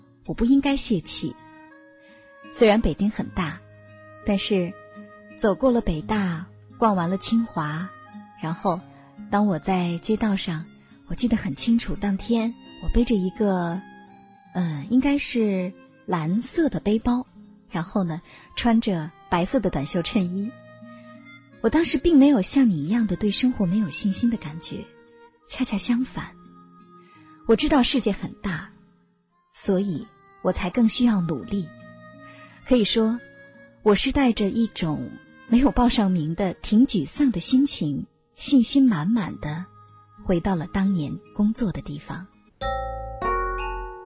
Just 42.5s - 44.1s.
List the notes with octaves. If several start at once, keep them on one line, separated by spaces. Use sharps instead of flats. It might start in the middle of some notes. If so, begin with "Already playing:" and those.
A1 C5 C#5 G5 E6 A#6
F1 F#4 A#4
G#5 A5 F7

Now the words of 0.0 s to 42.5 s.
我不应该泄气。虽然北京很大，但是走过了北大，逛完了清华，然后当我在街道上，我记得很清楚，当天我背着一个。嗯，应该是蓝色的背包，然后呢，穿着白色的短袖衬衣。我当时并没有像你一样的对生活没有信心的感觉，恰恰相反，我知道世界很大，所以我才更需要努力。可以说，我是带着一种没有报上名的挺沮丧的心情，信心满满的回到了当年工作的地方，